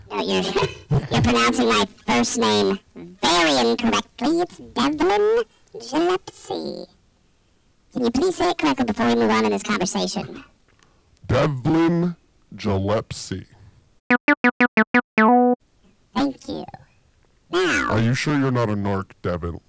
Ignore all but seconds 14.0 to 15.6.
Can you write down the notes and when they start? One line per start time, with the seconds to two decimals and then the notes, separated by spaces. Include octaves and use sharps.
14.10 B3
14.28 D4
14.44 B3
14.60 B3
14.77 A3
14.94 B3
15.18 A3
15.28 B3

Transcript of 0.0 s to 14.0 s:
No, you're you're pronouncing my first name very incorrectly. It's Devlin Gillespie. Can you please say it correctly before we move on in this conversation? Devlin Gillespie.